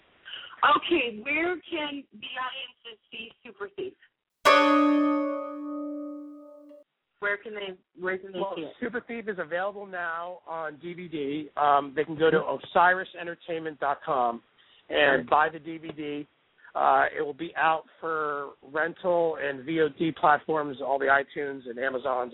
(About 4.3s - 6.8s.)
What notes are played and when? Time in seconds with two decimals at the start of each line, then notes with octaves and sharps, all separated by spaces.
4.45 D4 C#5 D#5